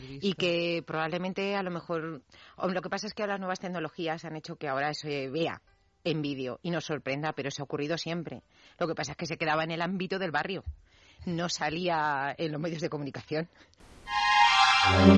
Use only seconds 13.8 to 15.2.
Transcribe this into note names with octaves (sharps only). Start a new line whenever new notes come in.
G#5 A#5 C6
G5 C6 D6 E6 F6 G#6
F#2 G3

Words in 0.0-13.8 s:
Y que probablemente a lo mejor... lo que pasa es que ahora las nuevas tecnologías han hecho que ahora se vea en vídeo y nos sorprenda, pero eso ha ocurrido siempre. Lo que pasa es que se quedaba en el ámbito del barrio. No salía en los medios de comunicación.